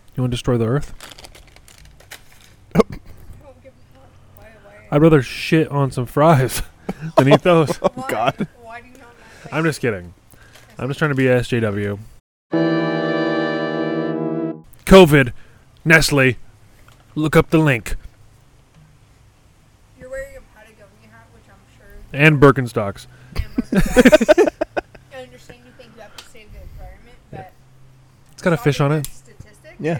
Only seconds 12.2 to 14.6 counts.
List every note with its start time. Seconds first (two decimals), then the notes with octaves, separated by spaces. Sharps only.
12.53 D#2 E3 E4 D5 G5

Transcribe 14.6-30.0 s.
COVID, Nestle. Look up the link. You're wearing a Patagonia hat, which I'm sure. And Birkenstocks. I understand you think you have to save the environment, but It's got a fish on it. Statistic Yeah.